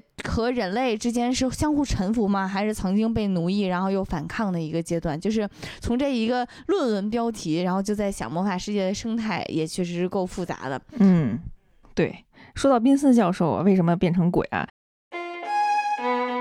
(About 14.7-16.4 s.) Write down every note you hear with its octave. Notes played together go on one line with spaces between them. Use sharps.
F4
G#5
B3